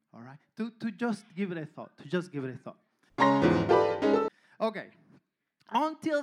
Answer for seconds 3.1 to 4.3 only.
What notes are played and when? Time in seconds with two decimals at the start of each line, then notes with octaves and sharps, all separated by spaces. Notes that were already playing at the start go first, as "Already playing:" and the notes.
3.18 C#3 G#3 C#5 A#5 C6 A#6
3.42 E2 G#2 F3
3.69 F4 G4 A4 B4 D5 B5
4.02 G#3 C#4 D#4
4.13 A4 E6